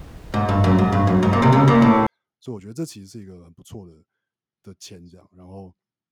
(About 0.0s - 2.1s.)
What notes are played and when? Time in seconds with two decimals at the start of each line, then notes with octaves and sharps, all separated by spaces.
0.34 G#2
0.49 G2
0.64 F#2
0.78 G#2
0.92 G2
1.07 F#2
1.23 G#2
1.33 A#2
1.42 C2 C3
1.52 C#2 C#3
1.68 A#2
1.82 A2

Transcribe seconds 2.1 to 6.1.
所以我觉得这其实是一个很不错的的签这样，然后